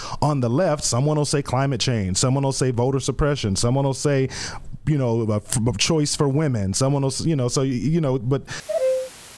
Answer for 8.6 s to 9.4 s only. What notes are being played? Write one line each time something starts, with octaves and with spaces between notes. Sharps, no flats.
D#5
E5
C5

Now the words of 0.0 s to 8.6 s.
on the left, someone will say climate change, someone will say voter suppression, someone will say you know a, a choice for women someone will you know so you know but